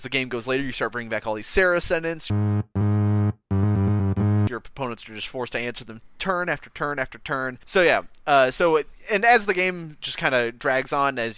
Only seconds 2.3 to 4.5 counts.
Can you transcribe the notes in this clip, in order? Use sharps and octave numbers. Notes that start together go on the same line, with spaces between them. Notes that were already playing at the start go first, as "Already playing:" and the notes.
Already playing: G#2
G2
G#2
G2
G#2
G2
G#2
G2
G2
G#2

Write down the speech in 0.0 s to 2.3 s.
the game goes later, you start bringing back all these Serra Ascendants.